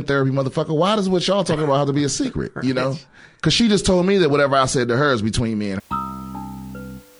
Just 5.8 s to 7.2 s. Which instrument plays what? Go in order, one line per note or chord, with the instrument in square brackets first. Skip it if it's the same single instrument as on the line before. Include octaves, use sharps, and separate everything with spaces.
[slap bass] C2 [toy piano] A#5 D#6 E6
[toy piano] D4 A5
B4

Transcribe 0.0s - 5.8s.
therapy, motherfucker. Why does what y'all talking about have to be a secret, you know? Cause she just told me that whatever I said to her is between me and